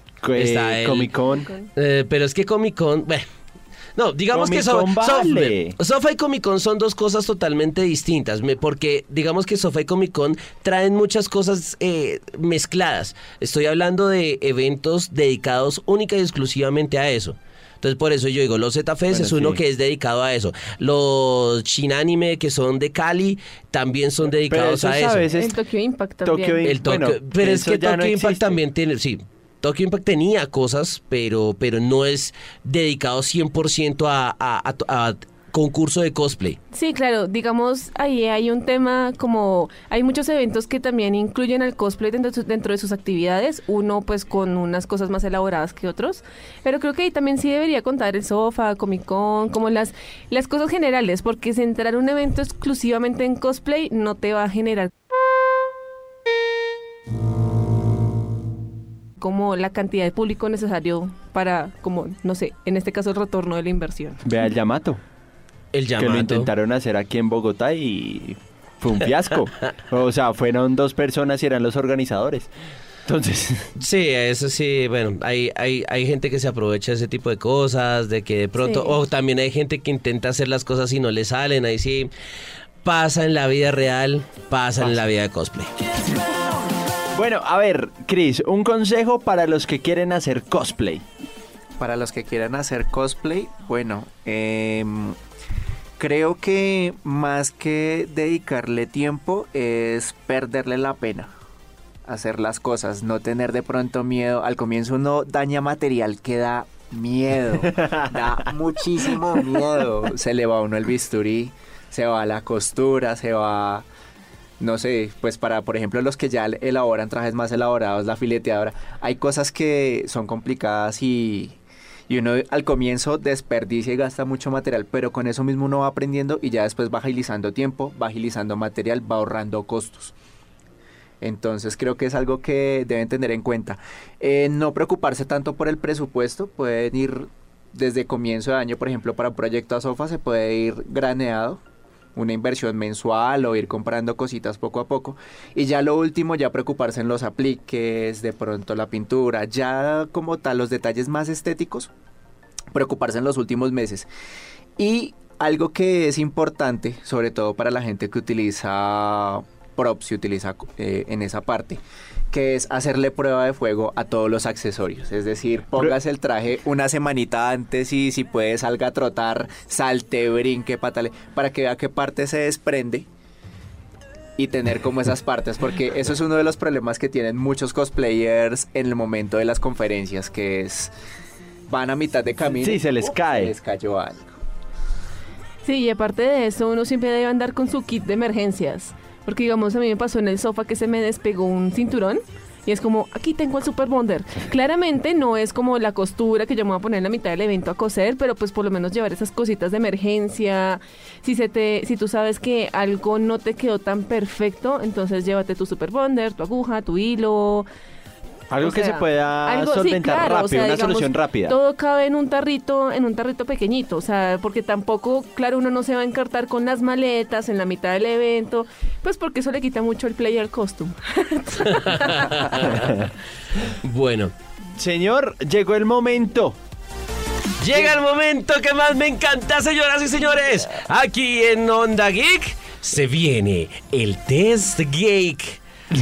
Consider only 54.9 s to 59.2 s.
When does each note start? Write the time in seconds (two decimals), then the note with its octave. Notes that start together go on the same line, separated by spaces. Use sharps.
55.12 C5
56.26 A#4
57.08 A1 A#2